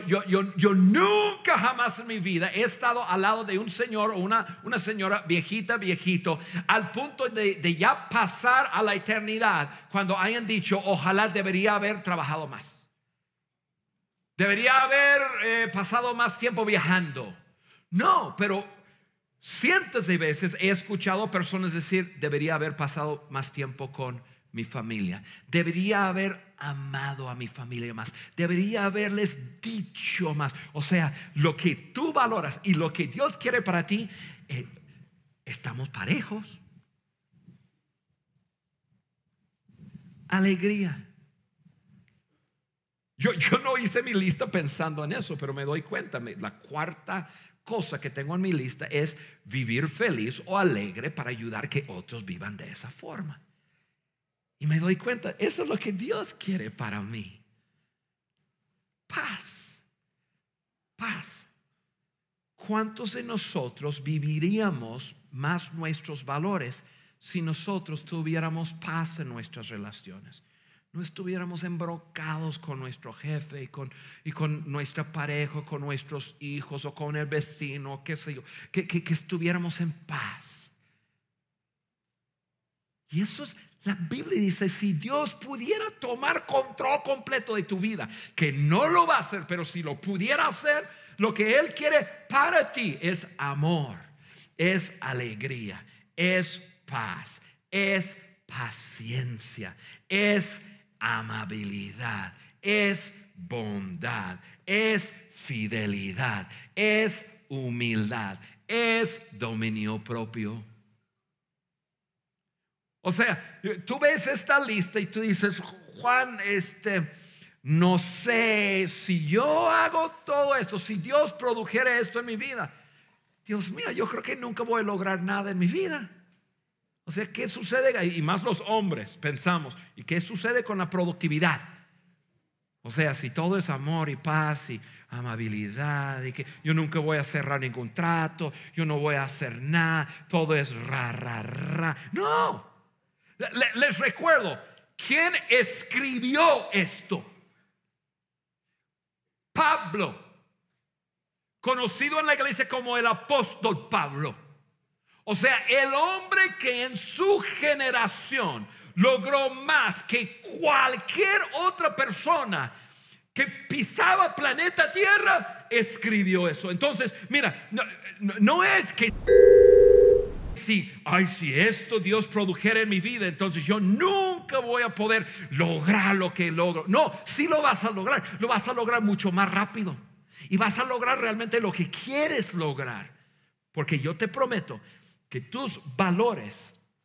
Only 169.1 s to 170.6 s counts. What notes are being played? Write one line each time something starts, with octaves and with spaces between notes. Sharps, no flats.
G4 G#4 A#4 B4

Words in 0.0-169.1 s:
yo, yo, nunca jamás en mi vida he estado al lado de un señor o una, una señora viejita, viejito, al punto de, ya pasar a la eternidad cuando hayan dicho, ojalá debería haber trabajado más. Debería haber eh, pasado más tiempo viajando. No, pero Cientos de veces he escuchado personas decir, debería haber pasado más tiempo con mi familia, debería haber amado a mi familia más, debería haberles dicho más. O sea, lo que tú valoras y lo que Dios quiere para ti, eh, estamos parejos. Alegría. Yo, yo, no hice mi lista pensando en eso, pero me doy cuenta, la cuarta cosa que tengo en mi lista es vivir feliz o alegre para ayudar que otros vivan de esa forma. Y me doy cuenta, eso es lo que Dios quiere para mí. Paz, paz. ¿Cuántos de nosotros viviríamos más nuestros valores si nosotros tuviéramos paz en nuestras relaciones? No estuviéramos embrocados con nuestro jefe y con, y con nuestra pareja, con nuestros hijos o con el vecino, qué sé yo, que, que, estuviéramos en paz. Y eso es, la Biblia dice, si Dios pudiera tomar control completo de tu vida, que no lo va a hacer, pero si lo pudiera hacer, lo que Él quiere para ti es amor, es alegría, es paz, es paciencia, es amabilidad, es bondad, es fidelidad, es humildad, es dominio propio. O sea, tú ves esta lista y tú dices, Juan, este, no sé si yo hago todo esto, si Dios produjera esto en mi vida. Dios mío, yo creo que nunca voy a lograr nada en mi vida. O sea, ¿qué sucede? Y más los hombres pensamos, ¿y qué sucede con la productividad? O sea, si todo es amor y paz y amabilidad y que yo nunca voy a cerrar ningún trato, yo no voy a hacer nada, todo es ra, ra, ra. No. Les recuerdo, ¿quién escribió esto? Pablo, conocido en la iglesia como el apóstol Pablo. O sea, el hombre que en su generación logró más que cualquier otra persona que pisaba planeta Tierra, escribió eso. Entonces, mira, no, es que